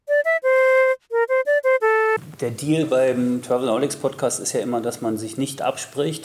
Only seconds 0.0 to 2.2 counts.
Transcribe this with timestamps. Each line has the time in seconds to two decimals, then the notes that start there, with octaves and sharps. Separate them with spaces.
0.08 D5
0.25 E5
0.43 C5
1.12 A#4
1.29 C5
1.46 D5
1.64 C5
1.81 A4